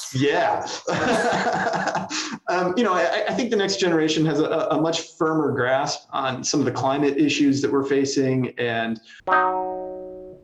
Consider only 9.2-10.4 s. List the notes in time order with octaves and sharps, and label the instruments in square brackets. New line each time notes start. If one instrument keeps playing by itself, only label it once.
[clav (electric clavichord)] F#3 D#4